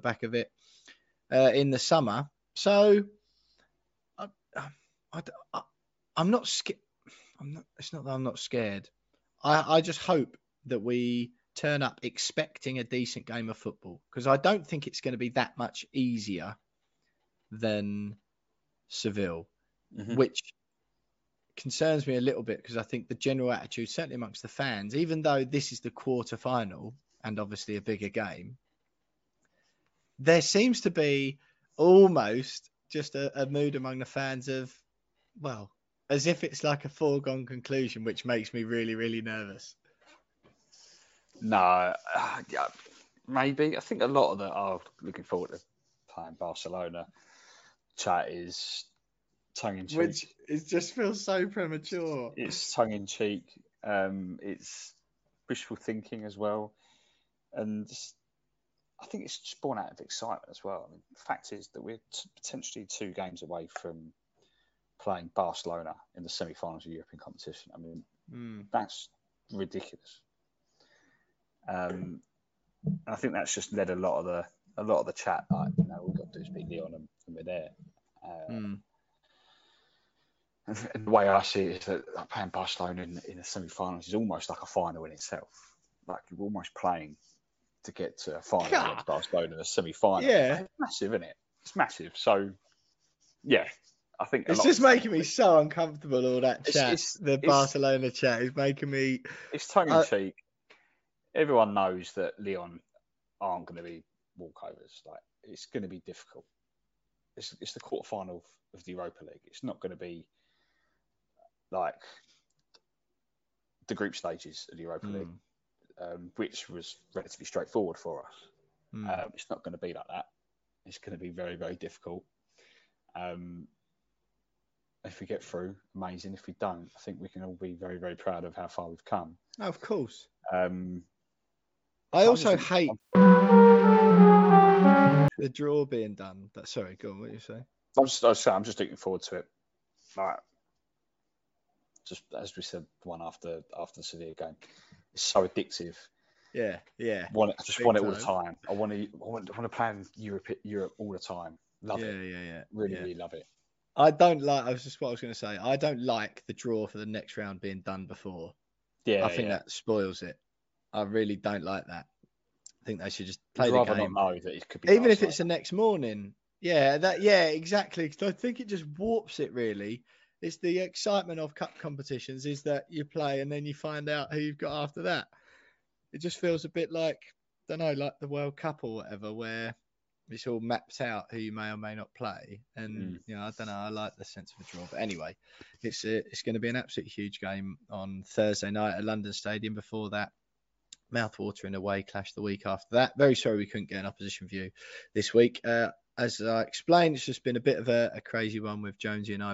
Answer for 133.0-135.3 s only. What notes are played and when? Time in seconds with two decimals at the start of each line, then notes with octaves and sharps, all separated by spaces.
133.15 F#3 B4
133.21 G3
133.26 F#3
133.37 G3
133.48 A#4
133.82 A4
134.11 F3
134.16 F#3 G#4
134.50 F3 G4
134.67 F#3
134.84 G3 C#4
134.96 G3
135.06 D3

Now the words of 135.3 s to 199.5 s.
the draw being done. But sorry, go on. What you say? I'm just, I was saying, I'm just looking forward to it. Like, just as we said, the one after after the Sevilla game, it's so addictive. Yeah, yeah, I want it, I just Big want it all the time. time. I want to, I want, I want to play in Europe, Europe all the time. Love yeah, it, yeah, yeah. Yeah. Really, yeah. really love it. I don't like. I was just what I was going to say. I don't like the draw for the next round being done before. Yeah, I think yeah. that spoils it. I really don't like that. I think they should just play I'd the rather game, not know that it could be even if Barcelona. it's the next morning. Yeah, that. Yeah, exactly. I think it just warps it. Really, it's the excitement of cup competitions is that you play and then you find out who you've got after that. It just feels a bit like I don't know, like the World Cup or whatever, where it's all mapped out who you may or may not play. And you know, I don't know. I like the sense of a draw, but anyway, it's a, it's going to be an absolutely huge game on Thursday night at London Stadium. Before that, mouth-watering away clash the week after that. Very sorry we couldn't get an opposition view this week. Uh, as I explained, it's just been a bit of a, a crazy one with Jonesy and I